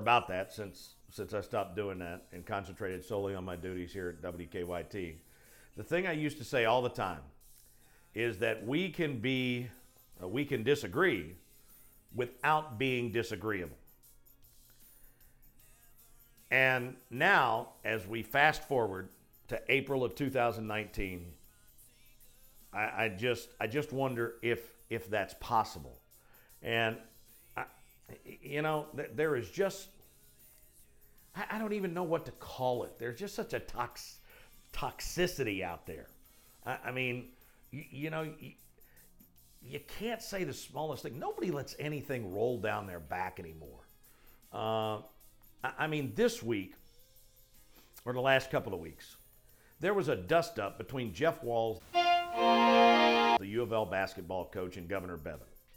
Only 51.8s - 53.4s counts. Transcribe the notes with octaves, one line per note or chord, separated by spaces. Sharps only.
F4 F5
A#3 F4 G#4 C5
C5
D#4 D#5